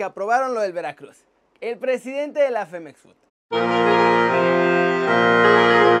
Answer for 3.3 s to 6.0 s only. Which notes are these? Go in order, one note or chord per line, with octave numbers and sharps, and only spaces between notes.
A#2 F3 A#4
A#4
G#4
A#4
C3 F3
A#2 F3
G#4
A#4
G#4
A#2 F3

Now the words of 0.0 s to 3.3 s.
aprobaron lo del Veracruz, el presidente de la Femex Food,